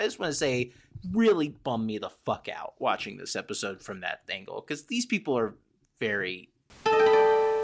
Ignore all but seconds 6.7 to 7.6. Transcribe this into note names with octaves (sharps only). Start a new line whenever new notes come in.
A4
D#5
G5
B5
D5